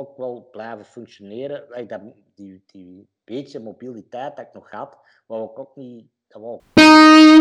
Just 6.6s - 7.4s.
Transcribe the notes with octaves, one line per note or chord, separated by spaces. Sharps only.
D#4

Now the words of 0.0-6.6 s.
ook wel blijven functioneren. Dat, die, die beetje mobiliteit dat ik nog had, wou ik ook niet, dat wou